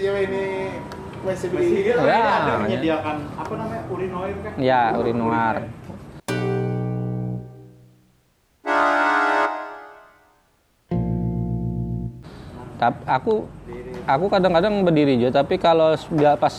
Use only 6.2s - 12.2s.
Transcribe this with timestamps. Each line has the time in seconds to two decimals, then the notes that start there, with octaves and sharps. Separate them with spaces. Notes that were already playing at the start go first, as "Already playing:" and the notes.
6.28 B1 G4 F#5
8.66 D4 D#4 F4 G#4 E5 F#5
10.91 B1 A#2 F3